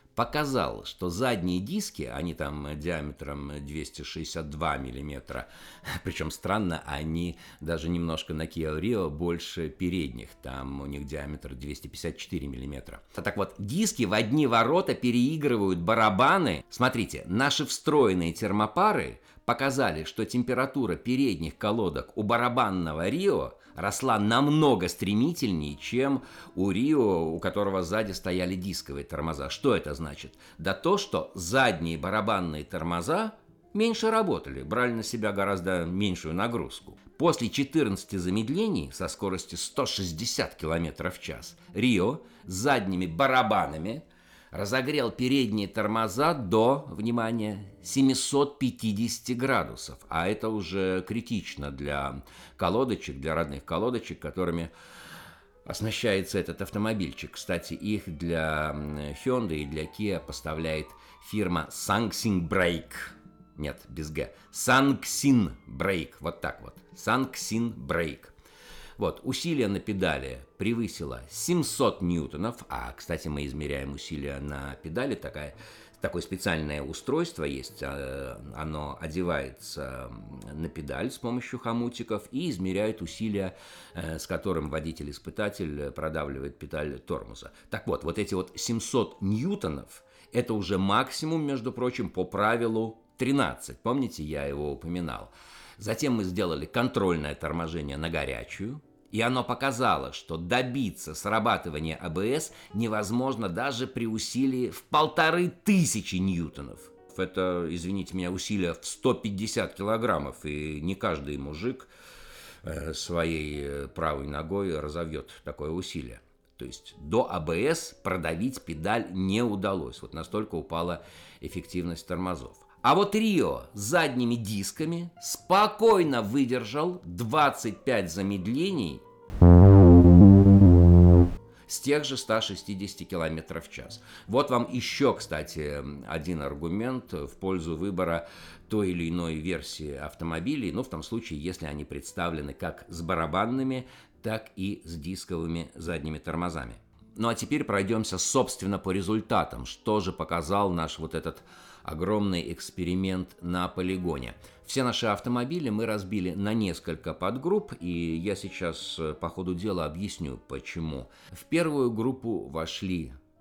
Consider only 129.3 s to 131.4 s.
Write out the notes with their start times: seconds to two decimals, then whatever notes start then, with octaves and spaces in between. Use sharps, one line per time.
129.41 F2
129.62 G2
129.83 F2
130.04 F2
130.21 G#2
130.24 G2
130.46 G2
130.61 G2
130.66 F2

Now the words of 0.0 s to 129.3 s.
показал, что задние диски, они там диаметром 262 миллиметра, причем странно, они даже немножко на Kia Rio больше передних, там у них диаметр 254 миллиметра. Так вот, диски в одни ворота переигрывают барабаны. Смотрите, наши встроенные термопары показали, что температура передних колодок у барабанного Рио росла намного стремительнее, чем у Рио, у которого сзади стояли дисковые тормоза. Что это значит? Да то, что задние барабанные тормоза меньше работали, брали на себя гораздо меньшую нагрузку. После 14 замедлений со скоростью 160 км в час Рио с задними барабанами разогрел передние тормоза до, внимание, 750 градусов. А это уже критично для колодочек, для родных колодочек, которыми оснащается этот автомобильчик. Кстати, их для Hyundai и для Kia поставляет фирма Sangsing Brake. Нет, без Г. Sangsing Brake. Вот так вот. Sangsing Brake. Вот, усилие на педали превысило 700 ньютонов, а, кстати, мы измеряем усилия на педали, такая, такое специальное устройство есть, а, оно одевается на педаль с помощью хомутиков и измеряет усилия, э, с которым водитель-испытатель продавливает педаль тормоза. Так вот, вот эти вот 700 ньютонов– это уже максимум, между прочим, по правилу 13. Помните, я его упоминал. Затем мы сделали контрольное торможение на горячую, и оно показало, что добиться срабатывания АБС невозможно даже при усилии в полторы тысячи ньютонов. Это, извините меня, усилие в 150 килограммов, и не каждый мужик э, своей э, правой ногой разовьет такое усилие. То есть до АБС продавить педаль не удалось. Вот настолько упала эффективность тормозов. А вот Рио задними дисками спокойно выдержал 25 замедлений